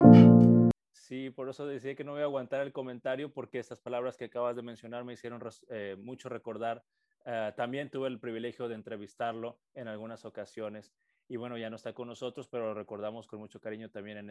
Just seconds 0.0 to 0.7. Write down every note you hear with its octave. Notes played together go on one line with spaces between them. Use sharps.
A#2 F3 A3 D4 F4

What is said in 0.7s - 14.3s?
Sí, por eso decía que no voy a aguantar el comentario porque estas palabras que acabas de mencionar me hicieron eh, mucho recordar eh, también tuve el privilegio de entrevistarlo en algunas ocasiones y bueno, ya no está con nosotros, pero lo recordamos con mucho cariño también en